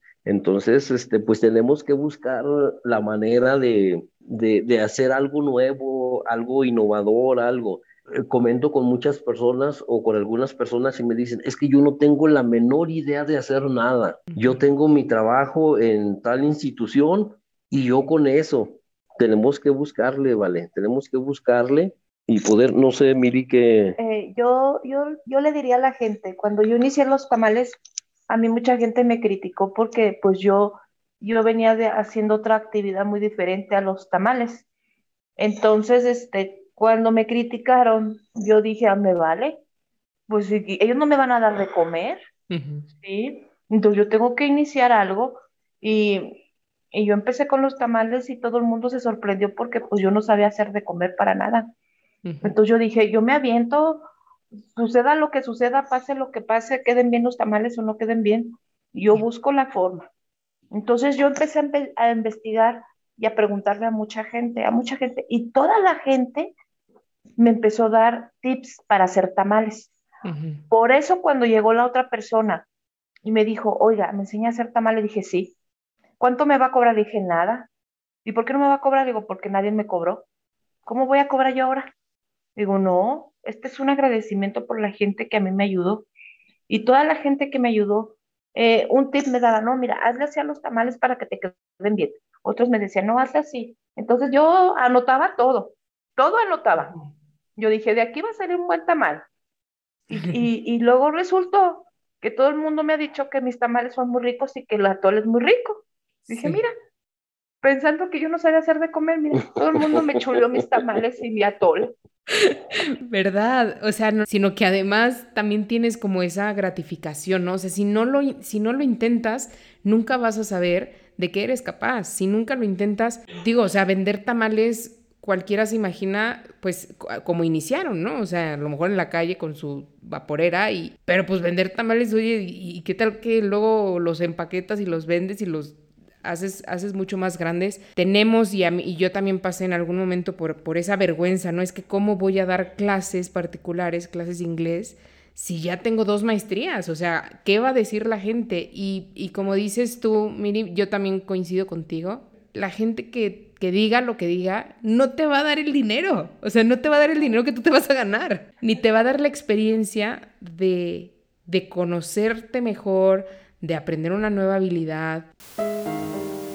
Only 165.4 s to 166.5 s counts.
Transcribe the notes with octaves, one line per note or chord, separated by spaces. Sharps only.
G#3 E5
D#3 F5
G3